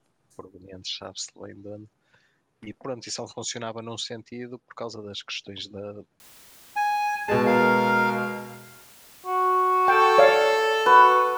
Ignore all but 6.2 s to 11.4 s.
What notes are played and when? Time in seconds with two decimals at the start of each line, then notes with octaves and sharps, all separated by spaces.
6.76 G#5
7.28 B2 G#3 A5
7.47 A#4 F5
9.26 F#4
9.88 A4 G5
10.18 C#5 D5 F5
10.86 F#4 B4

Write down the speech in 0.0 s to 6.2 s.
provenientes, sabe-se bem de onde. E pronto, isso não funcionava num sentido por causa das questões da,